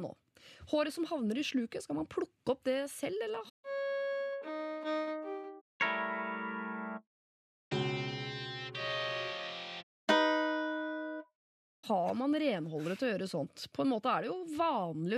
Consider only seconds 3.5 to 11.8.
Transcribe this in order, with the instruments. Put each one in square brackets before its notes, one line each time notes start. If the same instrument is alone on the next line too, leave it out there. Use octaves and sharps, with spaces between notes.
[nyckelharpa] C#5
D#4
D#4
G4
[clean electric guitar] G3 A3 E4 A#4 C#5
[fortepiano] C#2 [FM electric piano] B2 F#4 G#4 [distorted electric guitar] C4
[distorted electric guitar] F3 G4 [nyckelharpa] C#5 D#5
[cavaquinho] D#4 B4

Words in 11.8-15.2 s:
har man renholdere til å gjøre sånt? På en måte er det jo vanlig